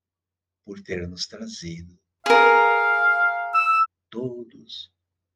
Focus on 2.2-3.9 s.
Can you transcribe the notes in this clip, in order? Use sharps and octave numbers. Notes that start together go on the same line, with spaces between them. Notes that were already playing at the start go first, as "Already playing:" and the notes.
G#4 A#4 F5
E6